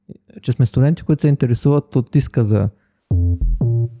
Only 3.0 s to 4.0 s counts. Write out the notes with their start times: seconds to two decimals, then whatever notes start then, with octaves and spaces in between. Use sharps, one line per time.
3.11 F2
3.41 E1
3.61 A#2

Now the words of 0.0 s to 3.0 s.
че сме студенти, които се интересуват от изказа